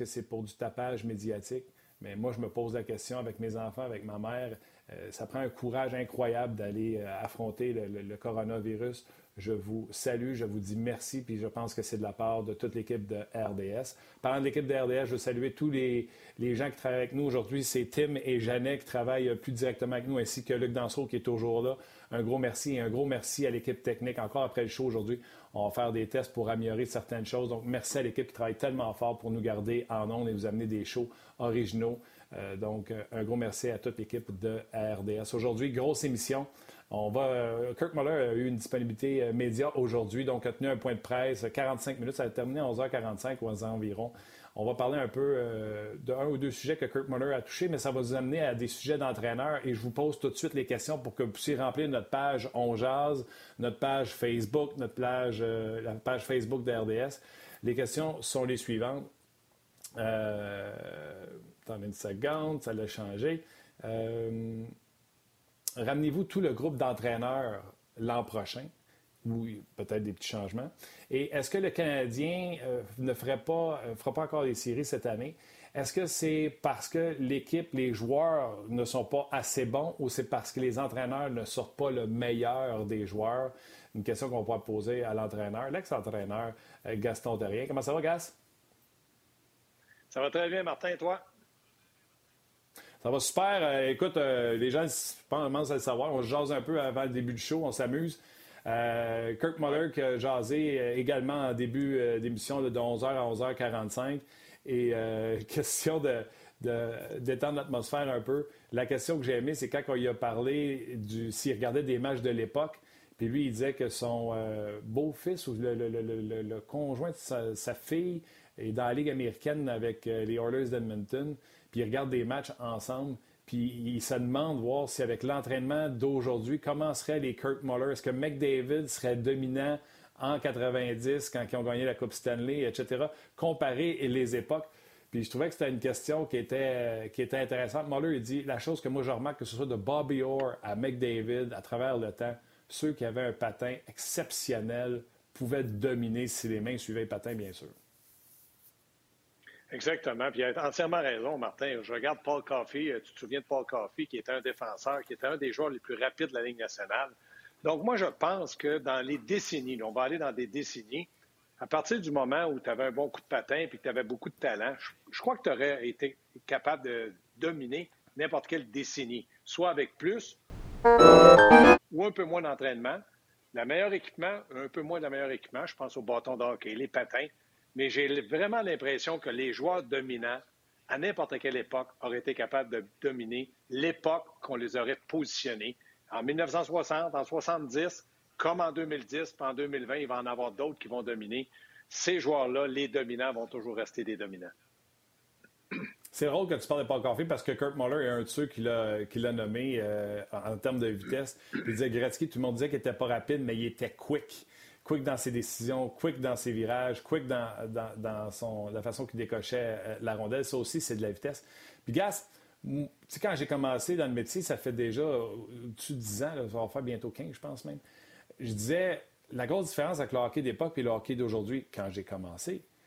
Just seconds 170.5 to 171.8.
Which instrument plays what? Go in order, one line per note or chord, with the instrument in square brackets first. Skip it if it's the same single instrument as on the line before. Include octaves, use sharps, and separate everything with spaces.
[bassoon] A#3
[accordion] F2 E3 E6 [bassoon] A#2 [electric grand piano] D#4 F#4 D5
[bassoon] C4
[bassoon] G#2 [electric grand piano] A5 G6
[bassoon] D#3 [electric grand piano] A#3 B3 G#5 [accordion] G5
[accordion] D2 B3 G#5 [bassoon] E3 [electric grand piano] D4 F4